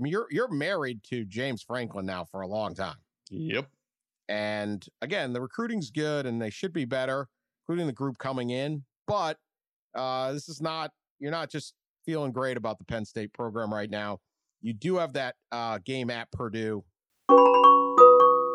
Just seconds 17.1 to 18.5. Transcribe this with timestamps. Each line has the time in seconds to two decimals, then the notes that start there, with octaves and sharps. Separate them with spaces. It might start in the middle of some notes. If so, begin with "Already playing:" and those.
17.29 C#4 F#4 B4 C#6
17.38 B5
17.46 A#5
17.54 B5
17.64 C#6
17.98 F4 B4 D#6
18.20 C#6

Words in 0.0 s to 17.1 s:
I mean, You're you're married to James Franklin now for a long time. Yep. And again, the recruiting's good and they should be better, including the group coming in. But uh, this is not, you're not just feeling great about the Penn State program right now. You do have that uh, game at Purdue